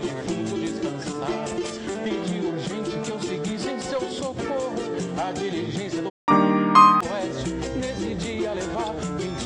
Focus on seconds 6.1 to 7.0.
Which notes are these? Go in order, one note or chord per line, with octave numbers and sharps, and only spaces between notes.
D#3 G3 A#3 D4 A#5 D6
C6 D#6